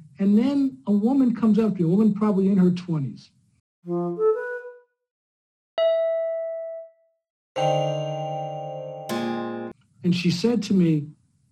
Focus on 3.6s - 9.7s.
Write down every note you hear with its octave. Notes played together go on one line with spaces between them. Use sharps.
F3
A4
B4
E5
D3 D#3 C5 G5
A#2 G#3 C4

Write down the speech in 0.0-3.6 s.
And then a woman comes up to me, a woman probably in her 20s.